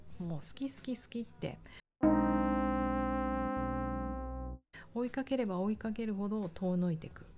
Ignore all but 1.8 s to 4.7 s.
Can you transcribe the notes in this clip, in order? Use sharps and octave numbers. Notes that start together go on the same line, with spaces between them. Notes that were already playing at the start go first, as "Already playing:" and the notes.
B1 G#3 C4 D4 D#4
B1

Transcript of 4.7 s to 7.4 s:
追いかければ追いかけるほど遠のいてく。